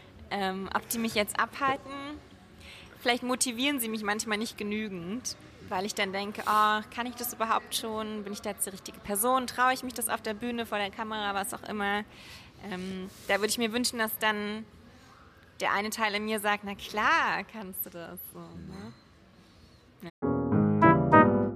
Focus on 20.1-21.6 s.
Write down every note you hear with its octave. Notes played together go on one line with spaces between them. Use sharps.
E2 B2 A#3 C#4 G#4
G#2 D#3 G#3
D#2 C#3 E3 G3 E4
A#1 G#2 G3 B3 D#4